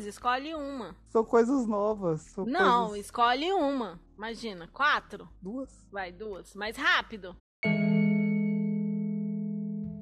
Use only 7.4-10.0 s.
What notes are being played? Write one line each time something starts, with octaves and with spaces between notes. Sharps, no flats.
E3 G#3 A4 E5 C#7